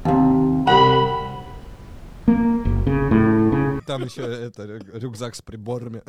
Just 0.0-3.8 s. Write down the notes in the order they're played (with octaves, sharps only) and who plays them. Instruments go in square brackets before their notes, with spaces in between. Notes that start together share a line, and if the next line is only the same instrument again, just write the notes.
[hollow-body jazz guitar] D#2 C3
[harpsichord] C2 [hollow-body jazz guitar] G4 F#5 [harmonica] B5
[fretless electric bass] A#3
F#1
C#3
A2
C#3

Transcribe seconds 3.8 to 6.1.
Там, еще это рю- рюкзак с приборами.